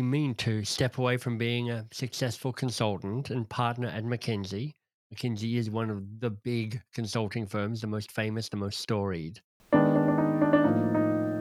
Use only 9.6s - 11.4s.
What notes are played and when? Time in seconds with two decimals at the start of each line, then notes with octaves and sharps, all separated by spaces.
9.72 D#3 G#3 B3 D4
9.96 D4
10.08 D4
10.18 D#4
10.41 D4
10.53 D4
10.64 A2 F3 A#3 D#4
10.94 D#4